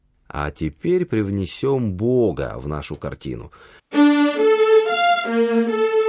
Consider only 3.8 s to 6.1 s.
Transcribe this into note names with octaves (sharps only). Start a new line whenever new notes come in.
D4
A4
F5
A#3
A4